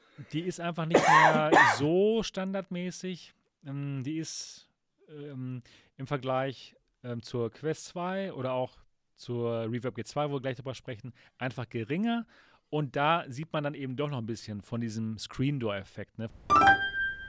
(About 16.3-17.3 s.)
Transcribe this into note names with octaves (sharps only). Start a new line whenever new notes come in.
D6
E6
G5
G6